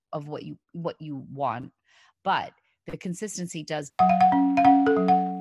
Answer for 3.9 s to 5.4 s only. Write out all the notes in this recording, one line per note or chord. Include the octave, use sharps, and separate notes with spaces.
F#3 F#5
F5
F#5
C#4
F5
C#4 F#5
A4
F#3
F#5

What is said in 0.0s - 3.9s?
of what you what you want but the consistency does